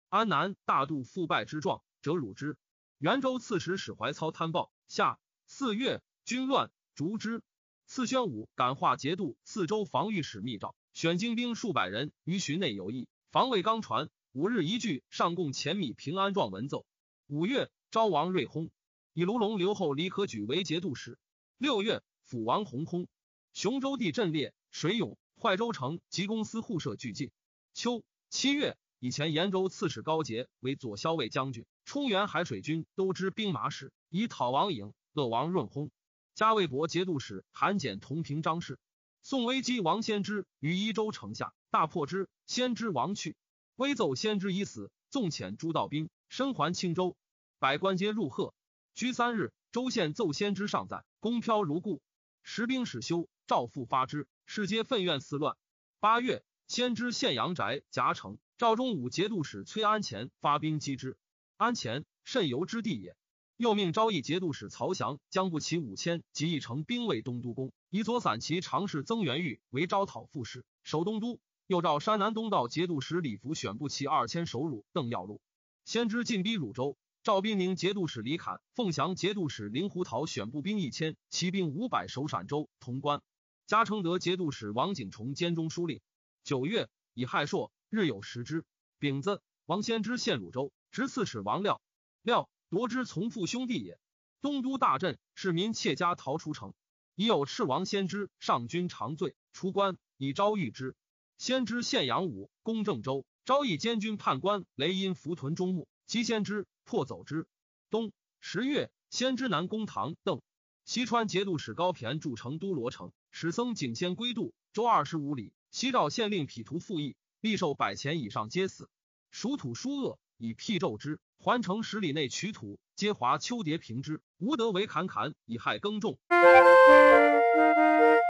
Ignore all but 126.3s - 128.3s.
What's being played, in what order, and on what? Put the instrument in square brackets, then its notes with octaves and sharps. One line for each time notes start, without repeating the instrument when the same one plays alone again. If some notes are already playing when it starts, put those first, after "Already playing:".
Already playing: [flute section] F4
C5 A5
G5
C5 A5
D4
A#4 F5
A#4
D#4
D#4
A#4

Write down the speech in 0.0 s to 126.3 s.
安南大度腐败之状，折辱之。元州刺史史怀操贪暴，下四月军乱，逐之。赐宣武感化节度四州防御使密诏，选精兵数百人于徐内游弋，防卫钢船。五日一聚，上贡钱米平安状文奏。五月，昭王瑞薨，以卢龙留后李可举为节度使。六月，辅王弘薨。雄州地震裂，水涌，坏州城及公司户舍俱尽。秋七月，以前延州刺史高杰为左骁卫将军。冲元海水军都知兵马使，以讨王颖、乐王润薨。加魏博节度使韩简同平张氏。宋危机王先知于伊州城下，大破之。先知亡去，威奏先知已死，纵遣诸道兵身还青州，百官皆入贺。居三日，州县奏先知尚在，公飘如故。时兵始休，赵复发之，世皆愤怨四乱。八月，先知献阳宅夹城，赵忠武节度使崔安前发兵击之。安前甚游之地也，又命昭义节度使曹翔将不齐五千及一城兵卫东都宫，以左散骑常侍曾元玉为招讨副使，守东都。又召山南东道节度使李福选不齐二千守汝邓耀路。先知进逼汝州，赵兵宁节度使李侃、凤翔节度使林胡桃选步兵一千，骑兵五百守陕州潼关。嘉诚德节度使王景崇兼中书令。九月，以亥朔，日有食之。丙子，王先知献汝州。直刺史王廖，廖夺之从父兄弟也。东都大震，市民窃家逃出城。已有赤王先知上军长罪，出关以招谕之。先知献阳武攻郑州，昭义监军判官雷音伏屯中牧，及先知破走之。冬十月，先知南攻唐邓。西川节度使高骈筑成都罗城，使僧景仙归渡，周二十五里。西诏县令匹图复议，必受百钱以上皆死。属土疏恶，以辟纣之。环城十里内取土，皆华丘叠平之，无得为坎坎以害耕种。